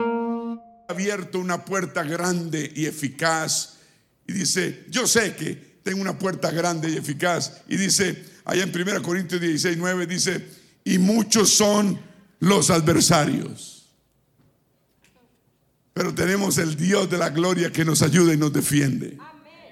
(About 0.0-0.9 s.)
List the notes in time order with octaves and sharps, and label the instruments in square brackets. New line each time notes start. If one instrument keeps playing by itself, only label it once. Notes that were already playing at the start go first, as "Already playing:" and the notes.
Already playing: [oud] A#3